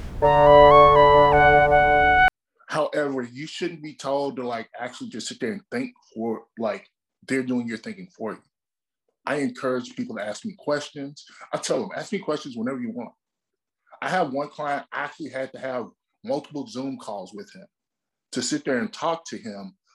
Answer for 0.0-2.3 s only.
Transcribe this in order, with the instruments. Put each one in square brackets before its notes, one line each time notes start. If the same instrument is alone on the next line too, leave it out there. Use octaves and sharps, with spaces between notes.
[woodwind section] D3 [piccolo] A#5
[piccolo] B5
C#6
B5
F#5
F#5